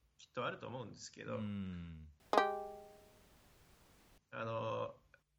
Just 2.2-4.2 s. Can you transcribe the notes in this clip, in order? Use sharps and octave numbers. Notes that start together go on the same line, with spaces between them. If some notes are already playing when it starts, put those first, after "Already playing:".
G#3 G4